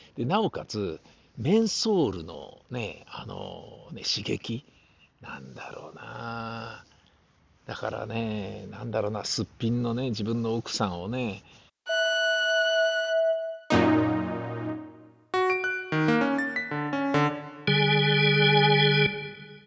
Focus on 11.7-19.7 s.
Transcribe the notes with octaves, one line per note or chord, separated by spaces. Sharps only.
E5 F#6
F#2 A#2 D#4
F#4
D7
F#6
D#3
A#3
C#4
A6
B6
D3
C#4
D3
D3 G3 G#4 G#5